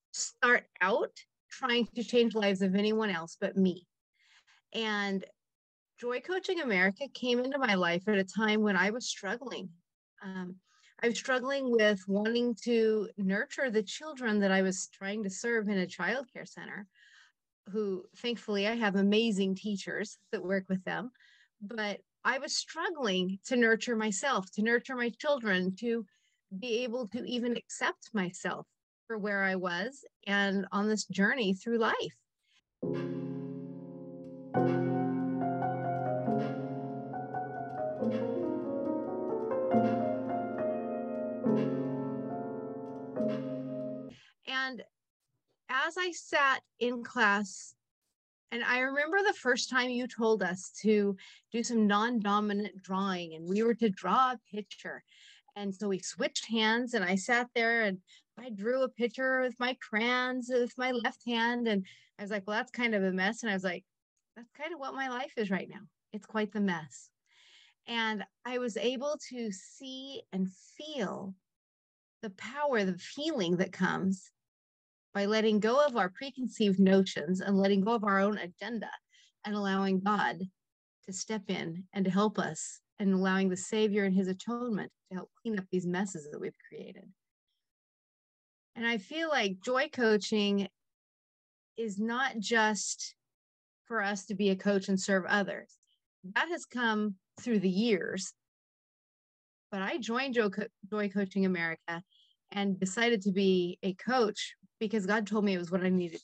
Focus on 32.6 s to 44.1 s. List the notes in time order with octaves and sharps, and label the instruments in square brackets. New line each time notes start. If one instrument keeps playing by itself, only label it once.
[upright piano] C#3 F3 C4
C3 F3 C4 F#5
F5
F#5
F5
D#5
C#3 A3 C4 F5
F#5
F#5
F5
D#5
A#2 A3 C4 C5
A#4
F4
D#4
C#4
D#4
F#4
A4
C5
A#2 A3 C4 F5
F5
D#5
F5
D#5
C#3 F#3 A3 C4
F5
C#3 A3 C4 D#5